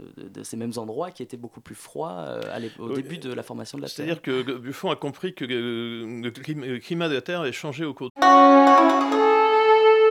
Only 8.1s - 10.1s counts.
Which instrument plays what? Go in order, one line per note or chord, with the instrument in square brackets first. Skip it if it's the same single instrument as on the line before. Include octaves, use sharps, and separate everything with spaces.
[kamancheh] C#4 [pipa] F#4
[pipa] F#4
E4
F#4
G#4
[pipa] G#4 [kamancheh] A4